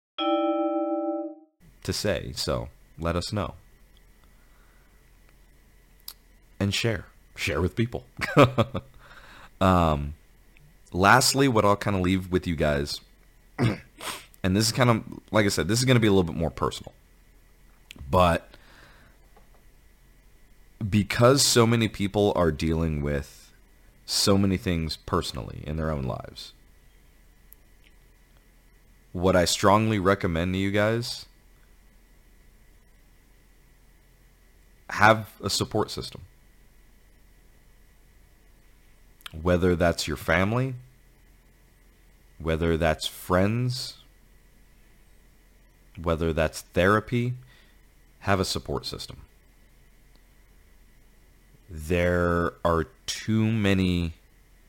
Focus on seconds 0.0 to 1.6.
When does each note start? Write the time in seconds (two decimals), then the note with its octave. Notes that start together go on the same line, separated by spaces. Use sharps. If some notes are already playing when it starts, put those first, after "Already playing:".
0.18 D#4 E4 D5 D#5 G5